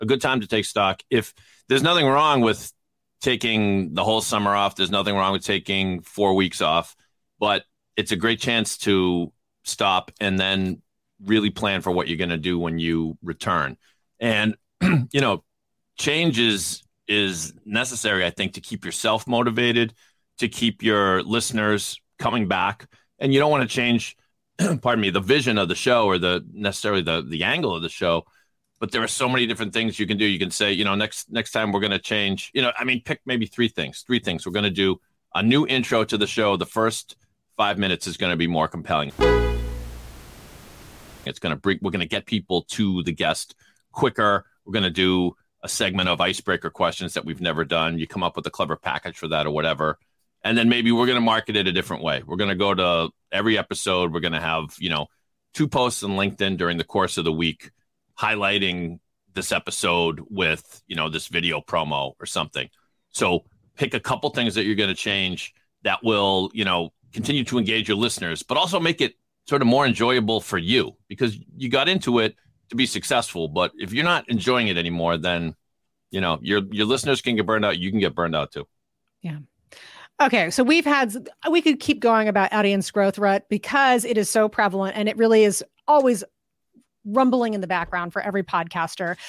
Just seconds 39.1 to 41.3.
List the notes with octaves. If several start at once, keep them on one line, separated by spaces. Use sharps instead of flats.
A#1 G#4 B4